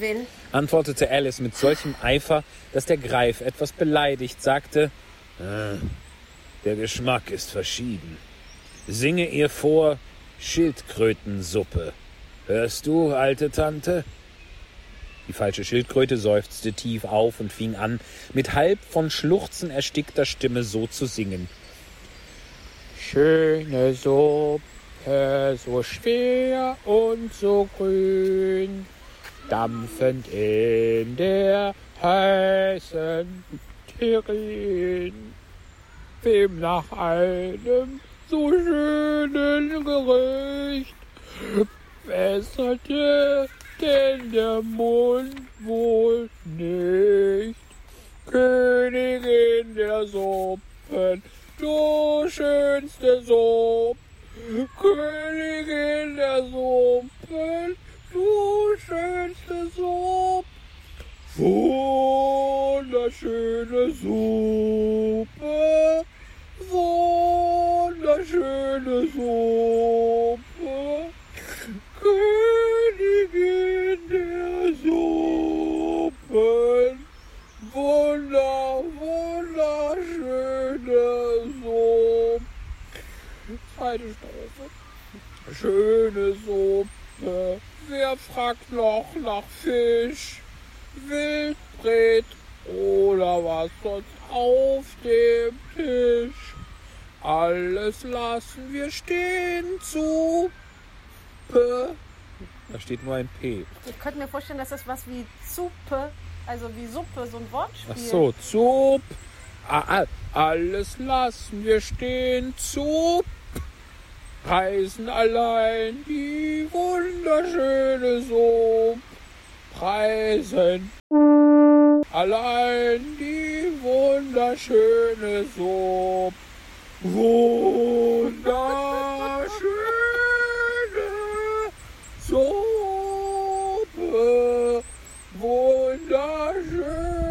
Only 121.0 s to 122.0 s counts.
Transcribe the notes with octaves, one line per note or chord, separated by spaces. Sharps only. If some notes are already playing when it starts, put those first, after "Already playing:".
D4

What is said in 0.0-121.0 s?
will. antwortete Alice mit solchem Eifer, dass der Greif etwas beleidigt sagte, Ah, der Geschmack ist verschieden. Singe ihr vor Schildkrötensuppe. Hörst du, alte Tante? Die falsche Schildkröte seufzte tief auf und fing an, mit halb von Schluchzen erstickter Stimme so zu singen. Schöne Suppe, so schwer und so grün, dampfend in der heißen Terrin. Wem nach einem so schönen Gericht wässerte denn der Mund wohl nicht. Königin der Suppen, du schönste Suppe, Königin der Suppen, du schönste Suppe, wunderschöne Suppe, wunderschöne Suppe, Königin der Suppen, wunder, wunderschöne Suppe. Zweite Strophe. Schöne Suppe, wer fragt noch nach Fisch, Wildbret oder was sonst auf dem Tisch? Alles lassen wir stehen zu P. Da steht nur ein P. Ich könnte mir vorstellen, dass das was wie Suppe, also wie Suppe, so ein Wortspiel. Ach so, Zup. Ah, ah, alles lassen wir stehen. Zup. Preisen allein die wunderschöne Suppe. Preisen